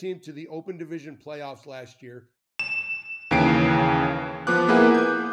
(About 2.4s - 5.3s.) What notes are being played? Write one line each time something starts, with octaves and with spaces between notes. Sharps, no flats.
E7
D#2 C#3 E3 C7 D7
F3 B3 D6 F#6
A#3 E4 G#4 B4 F#5
G6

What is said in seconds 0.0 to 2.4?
team to the Open Division playoffs last year,